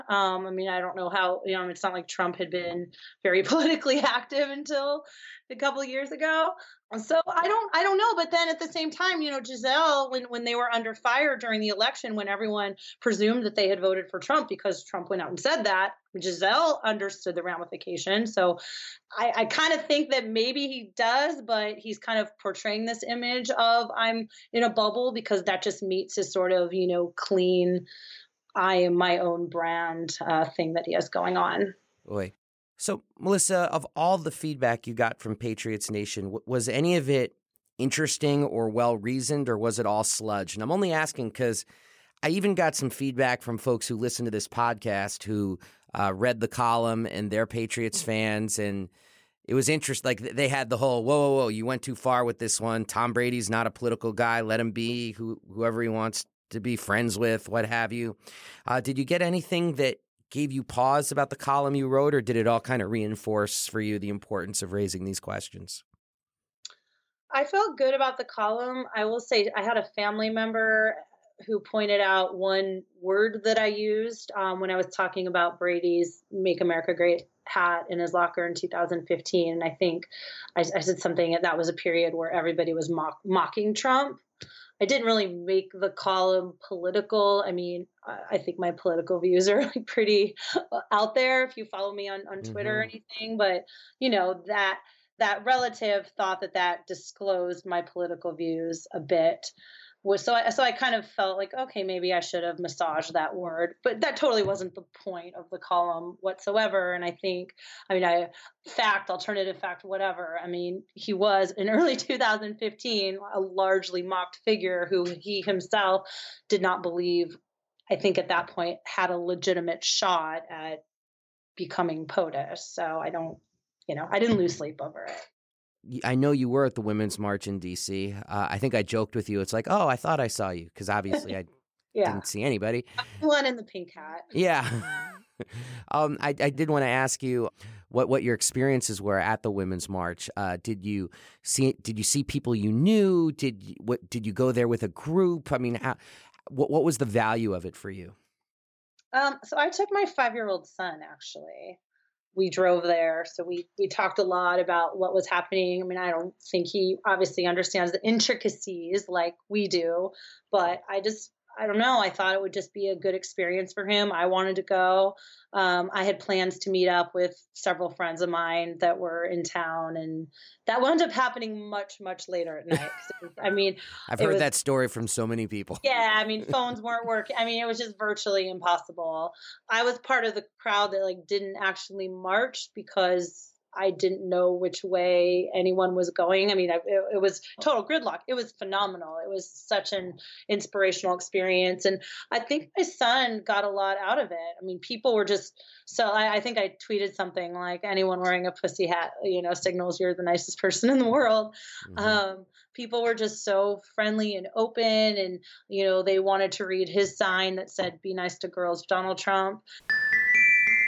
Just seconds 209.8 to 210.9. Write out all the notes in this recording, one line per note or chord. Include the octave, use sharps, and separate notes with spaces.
A6
B6
D7
C7